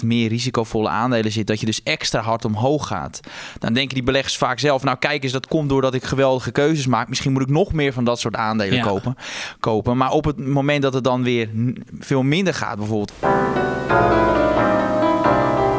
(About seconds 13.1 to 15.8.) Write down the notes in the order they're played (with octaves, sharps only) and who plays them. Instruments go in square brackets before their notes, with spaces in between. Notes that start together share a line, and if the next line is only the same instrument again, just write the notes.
[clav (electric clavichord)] D2 C3 E3 G3 B3 [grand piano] G4
[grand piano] F#4
[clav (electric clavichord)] B1 A2 F3 G#3 [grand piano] F4
[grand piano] E4
D#4
D4
[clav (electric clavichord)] A#2 G3 C4 [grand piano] D#4
[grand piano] D#4
E4
[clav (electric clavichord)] C2 A#2 G3 [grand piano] D4
[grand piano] G4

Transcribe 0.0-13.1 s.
meer risicovolle aandelen zit, dat je dus extra hard omhoog gaat. Dan denken die beleggers vaak zelf, nou kijk eens, dat komt doordat ik geweldige keuzes maak. Misschien moet ik nog meer van dat soort aandelen Ja. kopen, kopen. Maar op het moment dat het dan weer veel minder gaat, bijvoorbeeld.